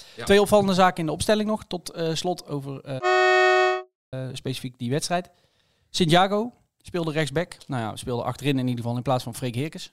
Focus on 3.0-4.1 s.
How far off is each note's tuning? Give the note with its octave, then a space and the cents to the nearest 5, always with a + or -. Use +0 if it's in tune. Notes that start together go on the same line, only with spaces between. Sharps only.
F#4 +0 D#5 +10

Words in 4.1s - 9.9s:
specifiek die wedstrijd. Santiago speelde rechtsback. Nou ja, speelde achterin in ieder geval in plaats van Freek Heerkens.